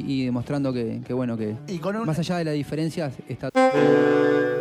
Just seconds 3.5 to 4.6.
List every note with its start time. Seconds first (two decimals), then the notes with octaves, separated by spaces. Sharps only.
3.56 C4
3.74 B2 D3 A#4 G#5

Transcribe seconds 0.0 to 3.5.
y demostrando que, que, bueno, que Y con un- más allá de las diferencias está